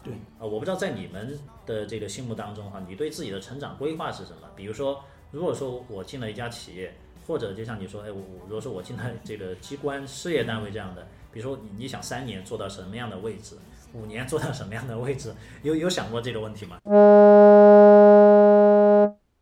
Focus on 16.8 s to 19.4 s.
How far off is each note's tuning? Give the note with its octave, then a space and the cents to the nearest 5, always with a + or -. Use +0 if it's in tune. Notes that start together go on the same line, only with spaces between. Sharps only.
G#3 -10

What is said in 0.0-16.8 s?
对。啊，我不知道在你们的这个心目当中哈，你对自己的成长规划是什么？比如说，如果说我进了一家企业。或者就像你说，哎，我如果说我进来这个机关事业单位这样的，比如说你你想三年做到什么样的位置，五年做到什么样的位置，有有想过这个问题吗？